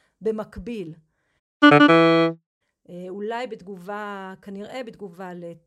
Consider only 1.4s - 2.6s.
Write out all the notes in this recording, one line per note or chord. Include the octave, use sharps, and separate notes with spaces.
D4
D3
D4
E3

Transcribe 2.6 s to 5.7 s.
אולי בתגובה, כנראה בתגובה